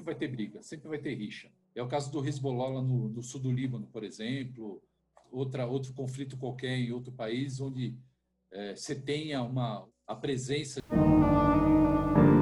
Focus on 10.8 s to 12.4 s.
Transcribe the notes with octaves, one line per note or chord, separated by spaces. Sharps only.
G1 F2 D#3 A#3 D#4
D4
D#4
D4
G2 D3 F3 A#3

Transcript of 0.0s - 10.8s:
vai ter briga, sempre vai ter rixa. É o caso do Hezbollah no, no, sul do Líbano, por exemplo, outra, outro conflito qualquer em outro país onde é, você tenha uma, a presença